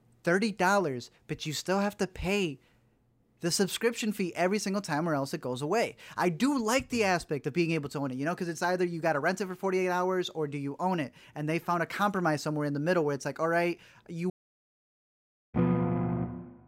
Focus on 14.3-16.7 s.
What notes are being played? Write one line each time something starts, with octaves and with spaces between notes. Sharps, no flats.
D1 B2 F3 B3